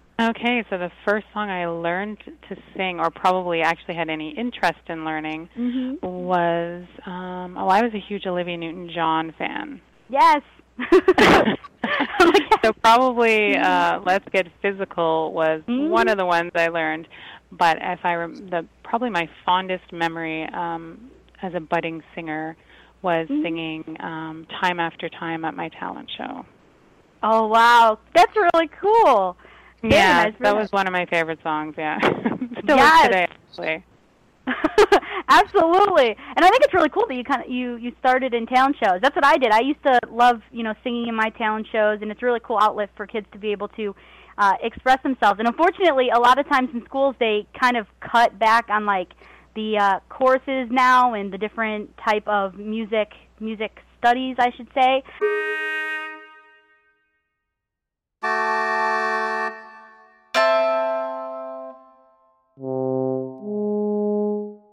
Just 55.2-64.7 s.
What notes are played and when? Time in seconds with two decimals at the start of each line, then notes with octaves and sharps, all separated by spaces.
55.21 D#4 G#4
58.23 A3 F#4 A5 D6
60.34 C4 E5 A5
62.60 C3
63.42 G#3